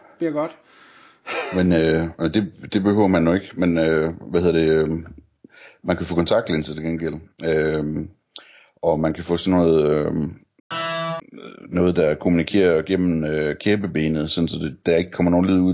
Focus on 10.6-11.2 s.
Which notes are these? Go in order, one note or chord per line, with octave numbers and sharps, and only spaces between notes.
E3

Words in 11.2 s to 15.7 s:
noget der kommunikerer gennem øh, kæbebenet, sådan så det, der ikke kommer nogen lyd ud